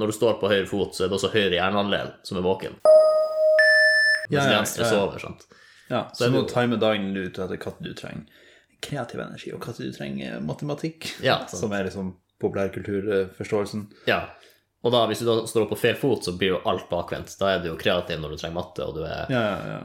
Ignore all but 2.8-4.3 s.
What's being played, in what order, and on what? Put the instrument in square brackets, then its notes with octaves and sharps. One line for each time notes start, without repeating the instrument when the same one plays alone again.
[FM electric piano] D#5
[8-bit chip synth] A6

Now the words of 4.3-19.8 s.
mens Ja, ja, venstre sover, sant? Ja, så, så du må time dagen ut etter hva du trenger kreativ energi, og hva du trenger matematikk. Ja, som er liksom populærkulturforståelsen. Ja. Og da, hvis du da står på feil fot, så blir jo alt bakvendt. Da er du jo kreativ når du trenger matte, og du er Ja, ja, ja.